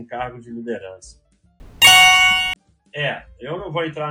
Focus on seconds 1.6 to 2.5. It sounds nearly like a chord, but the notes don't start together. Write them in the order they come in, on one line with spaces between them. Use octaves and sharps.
A#5 C#6 F#5